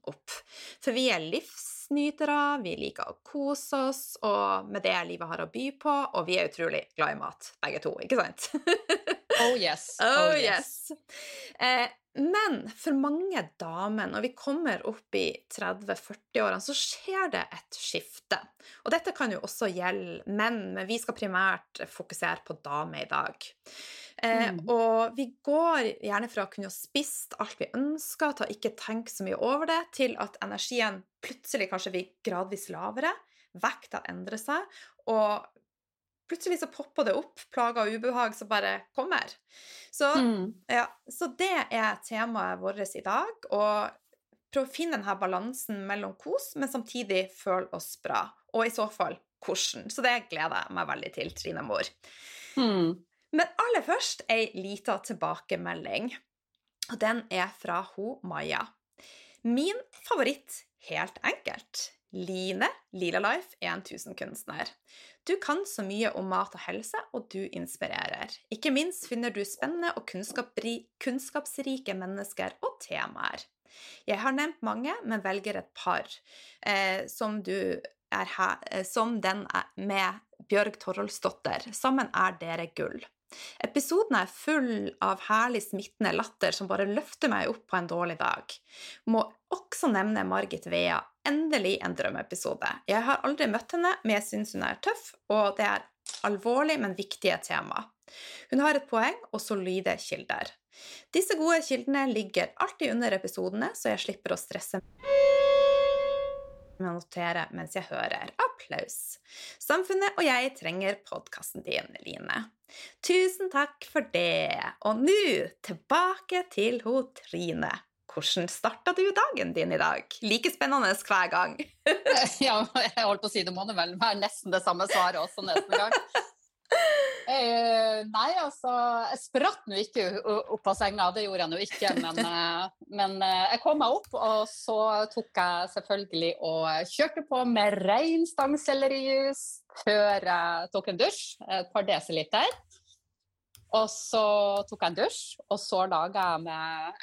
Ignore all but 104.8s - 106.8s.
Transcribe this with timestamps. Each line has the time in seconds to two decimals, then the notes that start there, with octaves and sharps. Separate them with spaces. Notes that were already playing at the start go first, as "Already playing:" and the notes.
105.04 C5 C#5